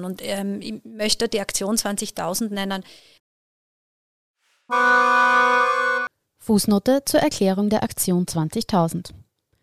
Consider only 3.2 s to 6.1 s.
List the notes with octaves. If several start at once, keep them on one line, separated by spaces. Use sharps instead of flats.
B3 B4 C5 C#6 D6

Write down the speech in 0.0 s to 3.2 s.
Und ähm, ich möchte die Aktion 20.000 nennen.